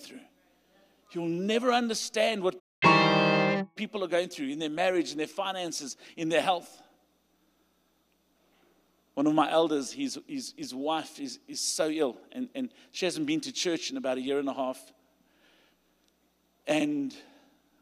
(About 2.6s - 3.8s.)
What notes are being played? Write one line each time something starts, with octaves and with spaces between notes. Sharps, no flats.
D#3 E3 G3 C5 A#5 C#6